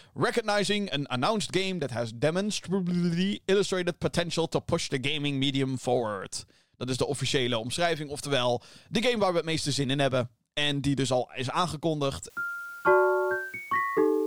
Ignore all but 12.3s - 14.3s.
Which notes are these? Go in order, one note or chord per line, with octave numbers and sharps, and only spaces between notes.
F6
F#4 D5 A5 C#6 F6
G6
C#7
C#6 A#6 B6
D#4 G4 A4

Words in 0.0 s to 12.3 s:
Recognizing an announced game that has demonstrably illustrated potential to push the gaming medium forward. Dat is de officiële omschrijving. Oftewel, de game waar we het meeste zin in hebben. En die dus al is aangekondigd.